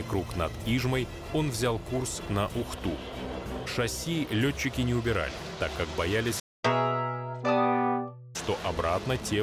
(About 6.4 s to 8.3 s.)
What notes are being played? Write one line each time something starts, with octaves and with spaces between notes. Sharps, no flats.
B2 G#4 A#4 E5
B3 G4 D5 A5 D#6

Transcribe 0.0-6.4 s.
круг над Ижмой, он взял курс на Ухту. Шасси летчики не убирали, так как боялись,